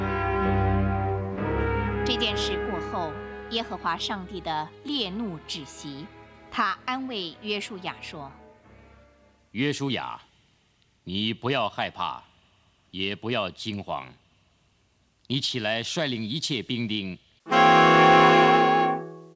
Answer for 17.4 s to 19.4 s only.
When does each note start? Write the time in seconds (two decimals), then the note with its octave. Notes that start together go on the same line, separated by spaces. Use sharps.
17.51 E3 A#3 C4 F#4 G#4 C#5 G5